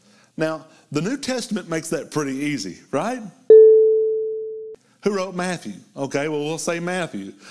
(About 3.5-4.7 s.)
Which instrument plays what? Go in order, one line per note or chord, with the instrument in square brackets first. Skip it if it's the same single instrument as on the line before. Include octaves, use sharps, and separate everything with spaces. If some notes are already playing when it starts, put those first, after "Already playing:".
Already playing: [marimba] A4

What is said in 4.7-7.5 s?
Who wrote Matthew? Okay, well, we'll say Matthew.